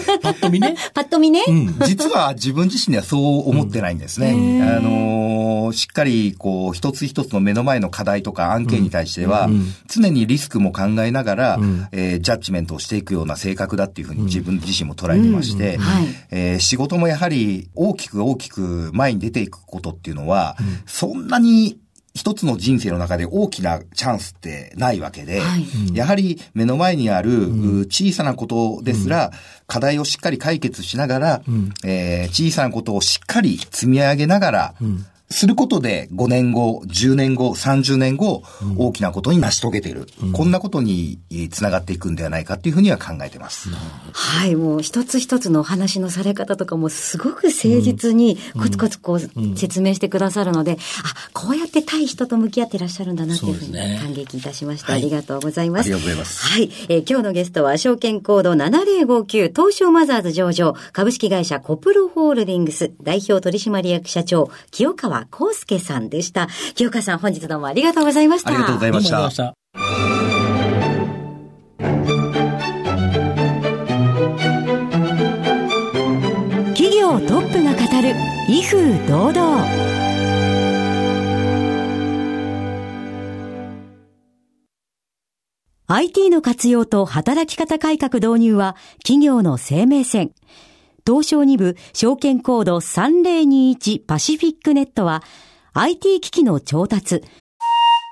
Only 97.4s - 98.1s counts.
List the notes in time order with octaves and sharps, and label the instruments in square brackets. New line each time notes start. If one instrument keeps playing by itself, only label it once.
[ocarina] A#5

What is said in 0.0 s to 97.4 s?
パッと見ね。パッと見ね。うん、実は自分自身ではそう思ってないんですね。うん、あのー、しっかりこう、一つ一つの目の前の課題とか案件に対しては、常にリスクも考えながら、うん、えー、ジャッジメントをしていくような性格だっていうふうに自分自身も捉えてまして、はい、えー、仕事もやはり大きく大きく前に出ていくことっていうのは、そんなに一つの人生の中で大きなチャンスってないわけで、はい、やはり目の前にある小さなことですら、課題をしっかり解決しながら、うん、えー、小さなことをしっかり積み上げながら、うんすることで5年後、10年後、30年後、大きなことに成し遂げている。うん、こんなことにつながっていくんではないかっていうふうには考えてます。はい、もう一つ一つのお話のされ方とかもすごく誠実にコツコツこう説明してくださるので、うん、あ、こうやって対人と向き合ってらっしゃるんだなっていうふうに感激いたしました。ね、ありがとうございます。ありがとうございます。はい、えー、今日のゲストは証券コード7059東証マザーズ上場株式会社コプロホールディングス代表取締役社長清川康介さんんでした。清川さん、本日どうもありがとうございました。ありがとうございました。した企業トップが語る威風堂々。IT の活用と働き方改革導入は企業の生命線。東証2部証券コード3021パシフィックネットは IT 機器の調達、